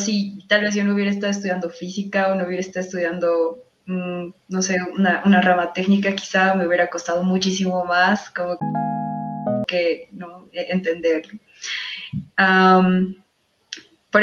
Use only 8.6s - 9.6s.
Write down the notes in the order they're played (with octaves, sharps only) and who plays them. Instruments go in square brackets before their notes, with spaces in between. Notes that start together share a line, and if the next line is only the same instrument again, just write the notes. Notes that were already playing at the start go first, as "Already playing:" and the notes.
[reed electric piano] D#3 G#3 B3 G#5
F5 G#5
B2 G#3 B3 D#5 F#5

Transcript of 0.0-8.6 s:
si tal vez yo no hubiera estado estudiando física o no hubiera estado estudiando no sé, una, rama técnica quizá me hubiera costado muchísimo más como